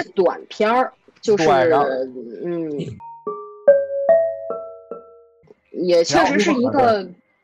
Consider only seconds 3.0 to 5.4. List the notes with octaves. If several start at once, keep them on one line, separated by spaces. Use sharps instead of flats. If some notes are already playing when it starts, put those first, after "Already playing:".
Already playing: A#5
G#4
C#5
E5
A#4
A#4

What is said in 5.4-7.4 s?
也确实是一个